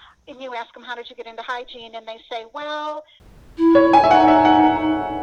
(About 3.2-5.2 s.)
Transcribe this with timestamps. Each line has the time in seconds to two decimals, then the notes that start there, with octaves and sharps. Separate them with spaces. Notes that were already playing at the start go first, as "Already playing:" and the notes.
3.57 E4
3.75 C#5
3.93 G#5
4.04 E5
4.11 D#4 F#5
4.28 E5
4.45 F#5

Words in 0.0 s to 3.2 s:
and you ask them how did you get into hygiene, and they say, well,